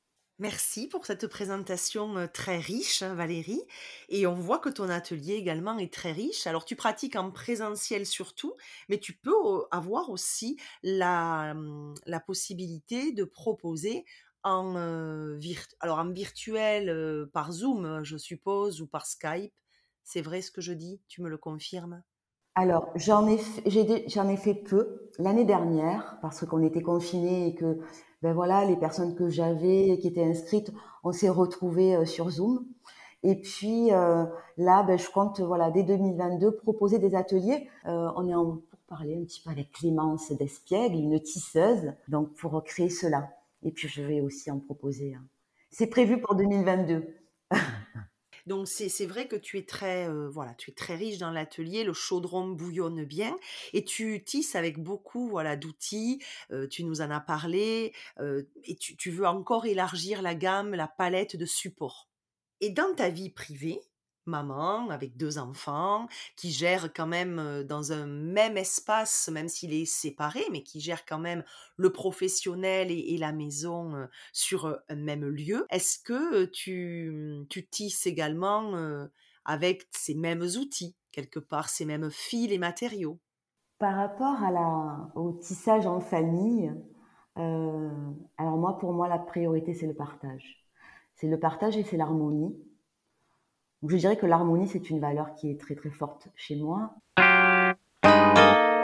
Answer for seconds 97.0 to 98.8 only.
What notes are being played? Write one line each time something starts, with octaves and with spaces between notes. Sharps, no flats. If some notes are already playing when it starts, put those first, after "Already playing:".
F#3 F4 G4
G2 G#3 D#4 B4
A#3 A4 D#5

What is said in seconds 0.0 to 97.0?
Merci pour cette présentation euh, très riche, hein, Valérie. Et on voit que ton atelier également est très riche. Alors, tu pratiques en présentiel surtout, mais tu peux avoir aussi hum, la possibilité de proposer en, Alors, en virtuel par Zoom, je suppose, ou par Skype. C'est vrai ce que je dis? Tu me le confirmes? Alors, j'en ai, ai fait peu l'année dernière parce qu'on était confinés et que ben voilà, les personnes que j'avais qui étaient inscrites, on s'est retrouvés sur Zoom. Et puis là, ben, je compte voilà dès 2022 proposer des ateliers. On est en pour parler un petit peu avec Clémence Despiègle, une tisseuse, donc pour créer cela. Et puis je vais aussi en proposer. C'est prévu pour 2022. Donc c'est vrai que tu es très euh, voilà, tu es très riche dans l'atelier, le chaudron bouillonne bien et tu tisses avec beaucoup voilà d'outils. Euh, tu nous en as parlé euh, et tu, tu veux encore élargir la gamme, la palette de supports. Et dans ta vie privée, maman avec deux enfants, qui gère quand même dans un même espace, même s'il est séparé, mais qui gère quand même le professionnel et, la maison sur un même lieu. Est-ce que tu, mmh, tu tisses également avec ces mêmes outils, quelque part, ces mêmes fils et matériaux? Par rapport à la, au tissage en famille, alors moi, pour moi, la priorité, c'est le partage. C'est le partage et c'est l'harmonie je dirais que l'harmonie, c'est une valeur qui est très très forte chez moi.